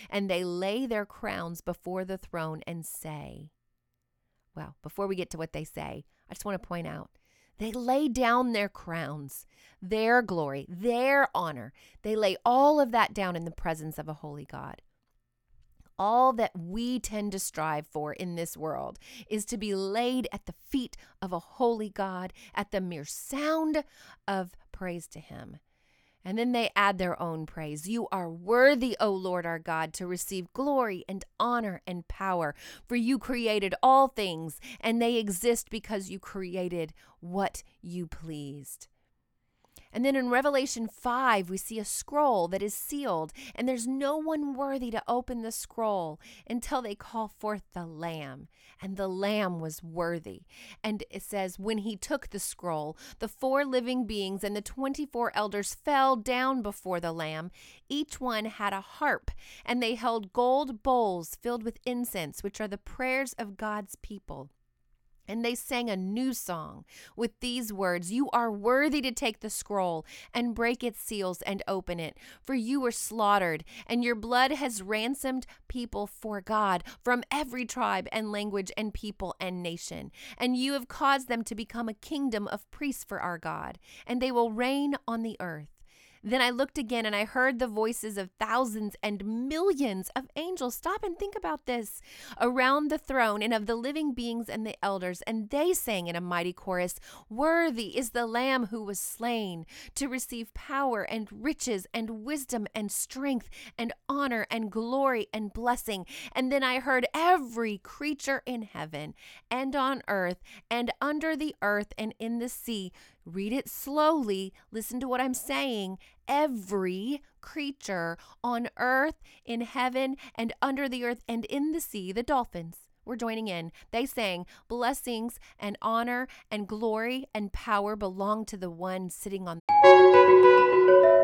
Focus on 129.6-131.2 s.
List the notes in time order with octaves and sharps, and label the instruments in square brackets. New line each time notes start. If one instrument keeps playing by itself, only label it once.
[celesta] G#5
[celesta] F#4 [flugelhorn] C#5
[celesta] F#4
[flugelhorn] B4 [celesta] B5
[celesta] F#4
[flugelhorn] B4 [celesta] B5
[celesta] B5
F#4
C#5
E5